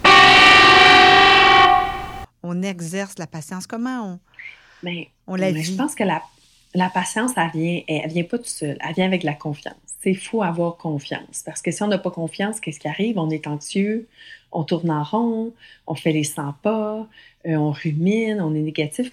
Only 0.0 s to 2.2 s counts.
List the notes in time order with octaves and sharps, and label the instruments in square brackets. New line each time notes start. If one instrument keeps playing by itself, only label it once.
[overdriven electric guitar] F#4 G4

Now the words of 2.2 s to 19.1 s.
on, exerce la patience? Comment on, mais, on la vit? Je pense que la, la patience, elle vient, elle vient pas tout seul. Elle vient avec la confiance. C'est fou avoir confiance. Parce que si on n'a pas confiance, qu'est-ce qui arrive? On est anxieux, on tourne en rond, on fait les 100 pas, euh, on rumine, on est négatif.